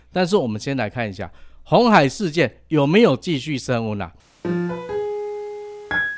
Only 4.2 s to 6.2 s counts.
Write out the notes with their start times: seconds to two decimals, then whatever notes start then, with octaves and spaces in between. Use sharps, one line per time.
4.45 F3
4.69 B4
4.89 G#4
5.91 G#6